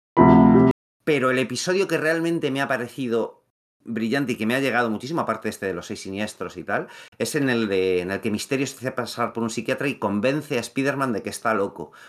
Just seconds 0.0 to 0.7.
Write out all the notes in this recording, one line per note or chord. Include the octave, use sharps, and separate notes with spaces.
D2 C3 F3 B5
C3 G3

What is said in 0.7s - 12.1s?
Pero el episodio que realmente me ha parecido brillante y que me ha llegado muchísimo, aparte este de los seis siniestros y tal, es en el, de, en el que Misterio se hace pasar por un psiquiatra y convence a Spider-Man de que está loco.